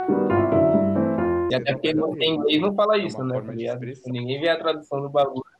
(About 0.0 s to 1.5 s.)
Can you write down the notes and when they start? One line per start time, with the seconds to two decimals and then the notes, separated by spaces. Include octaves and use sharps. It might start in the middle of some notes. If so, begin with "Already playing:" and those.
Already playing: F#4
0.08 D#3 G3 B3
0.30 G#1 F4
0.37 E4
0.52 F#2 D3 E4
0.74 G2
0.95 E3 A3 C4
1.18 F2 F4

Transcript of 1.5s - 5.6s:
E até porque não tem ninguém não fala é isso, né? Ninguém vê a tradução do bagulho.